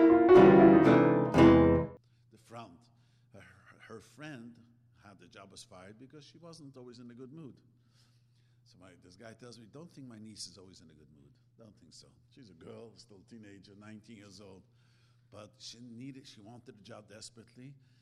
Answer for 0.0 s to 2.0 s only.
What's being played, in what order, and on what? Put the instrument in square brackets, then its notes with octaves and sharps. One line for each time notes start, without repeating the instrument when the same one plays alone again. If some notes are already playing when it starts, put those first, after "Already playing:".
Already playing: [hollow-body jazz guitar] A#3 [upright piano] E4
[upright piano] F4
F#4
[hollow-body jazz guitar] D2 C#3 E3 G3 [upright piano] F4
[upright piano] F4
E4
D#4
[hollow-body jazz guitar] C#2 C3 E3 A3 D4
E2 C3 E3 G#3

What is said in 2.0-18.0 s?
the front. Her, her friend, had the job was fired because she wasn't always in a good mood. So my, this guy tells me, don't think my niece is always in a good mood. Don't think so. She's a girl, still a teenager, 19 years old. But she needed, she wanted a job desperately.